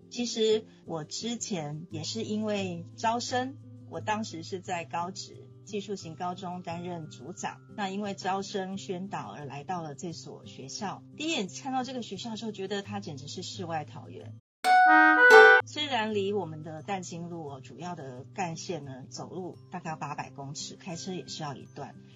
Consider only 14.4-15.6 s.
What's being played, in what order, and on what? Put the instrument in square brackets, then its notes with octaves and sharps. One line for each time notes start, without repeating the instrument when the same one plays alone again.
[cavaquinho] F#5
[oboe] D#4
B4
[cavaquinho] G4 A4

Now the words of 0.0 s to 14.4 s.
其实我之前也是因为招生，我当时是在高职技术型高中担任组长，那因为招生宣导而来到了这所学校。第一眼看到这个学校的时候，觉得它简直是世外桃源。